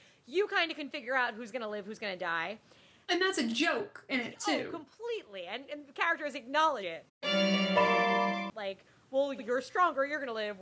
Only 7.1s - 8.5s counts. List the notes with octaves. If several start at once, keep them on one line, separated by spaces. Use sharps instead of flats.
F#3 G3 E4 D5 F6
A#3 D5 B5 C6 D6 E7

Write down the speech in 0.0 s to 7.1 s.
you kind of can figure out who's going to live, who's going to die. And that's a joke in it too. Oh, completely. And, and the characters acknowledge it.